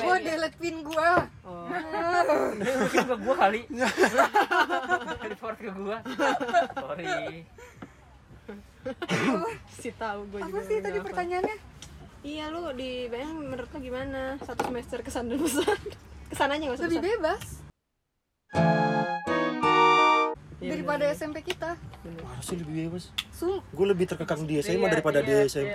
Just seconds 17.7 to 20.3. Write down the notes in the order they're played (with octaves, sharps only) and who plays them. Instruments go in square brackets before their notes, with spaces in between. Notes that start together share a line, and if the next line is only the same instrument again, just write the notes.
[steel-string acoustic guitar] D3 E3 A3 [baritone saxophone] F3 [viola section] G#5
[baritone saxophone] E3 [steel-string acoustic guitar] B3 [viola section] D#4 [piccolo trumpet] C#5
[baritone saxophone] D#3 [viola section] F#4 A#4 A#5 [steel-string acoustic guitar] A5 [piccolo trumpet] D6
[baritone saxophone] D#4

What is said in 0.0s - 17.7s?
gue delete pin gue Oh. Mungkin ke gue kali. Report ke gue. Sorry. Si tahu gue juga. apa sih tadi apa. pertanyaannya Iya lu di bayang menurut lu gimana? Satu semester kesan dan pesan. Ke sananya nggak usah lebih pesan. bebas